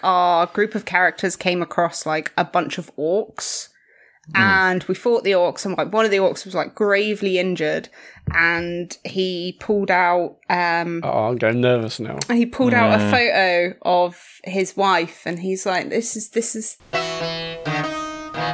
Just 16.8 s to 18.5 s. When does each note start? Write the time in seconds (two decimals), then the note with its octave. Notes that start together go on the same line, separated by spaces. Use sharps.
16.93 E3 F#4 E5
17.20 E3
17.65 D3 D#3
17.83 D#4
18.34 A#2 D#3 E3